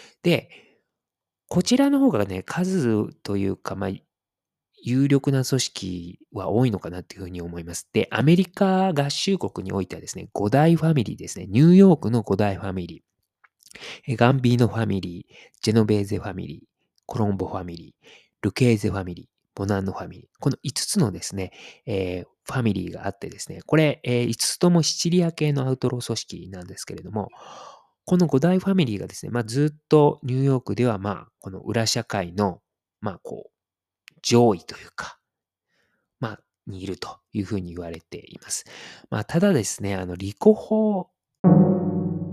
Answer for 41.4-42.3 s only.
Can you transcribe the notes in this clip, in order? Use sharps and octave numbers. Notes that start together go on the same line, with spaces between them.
G2 D#3 F3 F#3